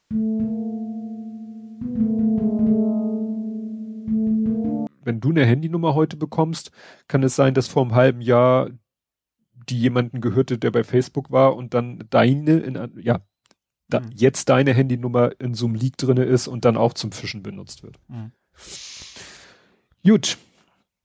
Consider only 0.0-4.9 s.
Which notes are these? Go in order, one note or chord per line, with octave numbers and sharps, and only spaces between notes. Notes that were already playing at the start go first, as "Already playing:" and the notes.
A3
A#3
B3
A3
A#3
A3
G#3
A3
G#3
A3
A3
A#3
D4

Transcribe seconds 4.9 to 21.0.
wenn du eine Handynummer heute bekommst, kann es sein, dass vor einem halben Jahr die jemanden gehörte, der bei Facebook war und dann deine, in, ja, da, mhm. jetzt deine Handynummer in so einem Leak drinne ist und dann auch zum Fischen benutzt wird. Mhm. Gut.